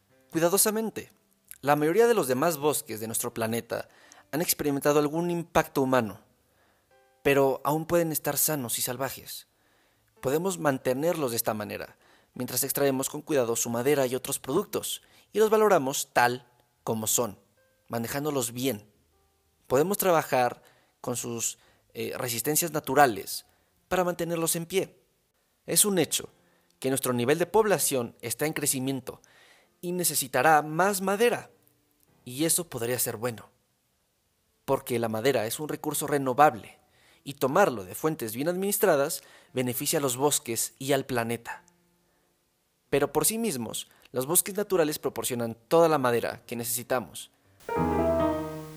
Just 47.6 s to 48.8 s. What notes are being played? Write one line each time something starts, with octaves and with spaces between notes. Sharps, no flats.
A#4
E2 D#3 G#4
G4
E4
D#3 D#4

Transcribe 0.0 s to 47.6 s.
cuidadosamente. La mayoría de los demás bosques de nuestro planeta han experimentado algún impacto humano, pero aún pueden estar sanos y salvajes. Podemos mantenerlos de esta manera, mientras extraemos con cuidado su madera y otros productos, y los valoramos tal como son, manejándolos bien. Podemos trabajar con sus eh, resistencias naturales para mantenerlos en pie. Es un hecho que nuestro nivel de población está en crecimiento y necesitará más madera. Y eso podría ser bueno, porque la madera es un recurso renovable y tomarlo de fuentes bien administradas beneficia a los bosques y al planeta. Pero por sí mismos, los bosques naturales proporcionan toda la madera que necesitamos,